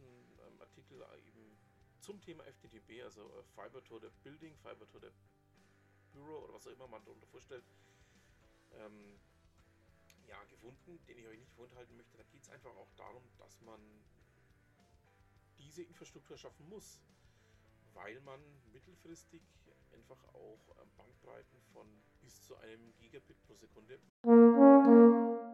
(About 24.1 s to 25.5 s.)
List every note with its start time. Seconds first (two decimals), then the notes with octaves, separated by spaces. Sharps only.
24.27 A#3
24.57 C#4
24.86 A#3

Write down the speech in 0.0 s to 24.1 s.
ähm, Artikel äh, eben zum Thema FTTB, also äh, Fiber to the Building, Fiber to the Bureau oder was auch immer man darunter vorstellt, ähm, ja, gefunden, den ich euch nicht vorenthalten möchte. Da geht es einfach auch darum, dass man diese Infrastruktur schaffen muss, weil man mittelfristig einfach auch ähm, Bandbreiten von bis zu einem Gigabit pro Sekunde